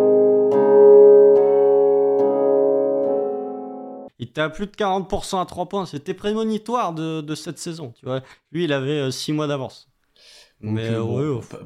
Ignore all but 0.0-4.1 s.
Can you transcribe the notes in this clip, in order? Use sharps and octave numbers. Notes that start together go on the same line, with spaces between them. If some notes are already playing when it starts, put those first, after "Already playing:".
Already playing: C3 D#3 G#3
C#3 G#3 D#4
G#3 C#4 F#4 A4
C#3 E3 G#3 D#4
E3 A3 C4 F#4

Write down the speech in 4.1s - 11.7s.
Il était à plus de 40% à 3 points, c'était prémonitoire de, de, cette saison, tu vois. Lui, il avait 6 euh, mois d'avance. Mais euh, ouais,